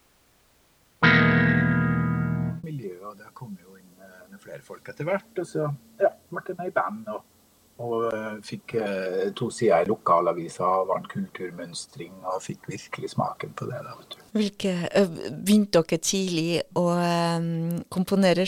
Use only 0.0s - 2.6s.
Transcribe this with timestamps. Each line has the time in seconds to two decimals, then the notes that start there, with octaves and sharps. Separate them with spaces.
1.02 E2 B2 D#3 G#3 A#3 B3